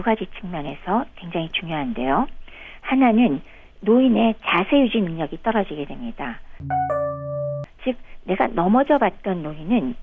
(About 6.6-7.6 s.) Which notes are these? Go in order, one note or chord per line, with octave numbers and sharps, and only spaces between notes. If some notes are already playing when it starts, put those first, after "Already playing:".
Already playing: E2 C#3
F#5
D5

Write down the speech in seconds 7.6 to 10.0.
즉 내가 넘어져 봤던 노인은